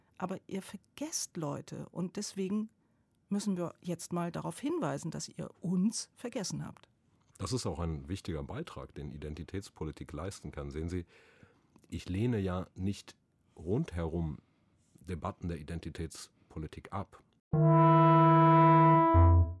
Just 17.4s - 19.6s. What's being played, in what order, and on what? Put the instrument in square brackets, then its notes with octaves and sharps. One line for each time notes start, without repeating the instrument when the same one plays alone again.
[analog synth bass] D#3 [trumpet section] E4
[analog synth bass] F2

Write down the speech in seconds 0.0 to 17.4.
aber ihr vergesst Leute und deswegen müssen wir jetzt mal darauf hinweisen, dass ihr uns vergessen habt. Das ist auch ein wichtiger Beitrag, den Identitätspolitik leisten kann. Sehen Sie, ich lehne ja nicht rundherum Debatten der Identitätspolitik ab.